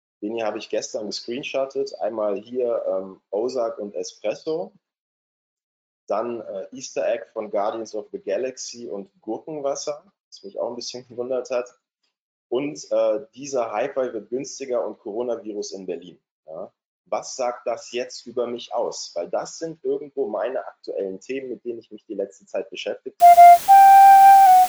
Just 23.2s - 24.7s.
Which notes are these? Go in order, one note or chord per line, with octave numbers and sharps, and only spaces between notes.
F5
F5
G5
F#5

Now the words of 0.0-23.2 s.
Den hier habe ich gestern gescreenshottet. Einmal hier ähm, Ozark und Espresso. Dann äh, Easter Egg von Guardians of the Galaxy und Gurkenwasser, was mich auch ein bisschen gewundert hat. Und äh, dieser Hi-Fi wird günstiger und Coronavirus in Berlin. Ja was sagt das jetzt über mich aus? Weil das sind irgendwo meine aktuellen Themen, mit denen ich mich die letzte Zeit beschäftigt